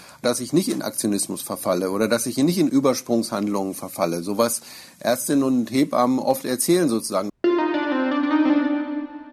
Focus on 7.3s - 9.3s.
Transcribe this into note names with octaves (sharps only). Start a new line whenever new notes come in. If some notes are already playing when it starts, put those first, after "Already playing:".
F4
D#4
D4
C4
D4
D4
D#4
C4
D4